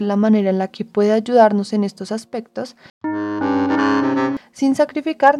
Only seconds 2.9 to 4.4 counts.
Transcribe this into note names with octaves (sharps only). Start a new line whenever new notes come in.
G#2 D#4
G2 C#4
G2 D#4
G#2 C#4
C3
C3